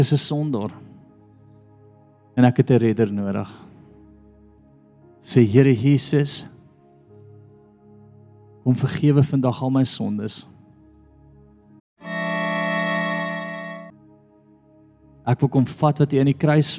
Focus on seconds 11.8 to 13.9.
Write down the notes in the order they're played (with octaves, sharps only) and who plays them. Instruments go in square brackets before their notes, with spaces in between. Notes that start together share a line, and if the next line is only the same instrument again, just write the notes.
[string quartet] F3 G#3 D4 E5 C#6 A#6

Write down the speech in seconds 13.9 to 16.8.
Ek wil kom vat wat U aan die kruis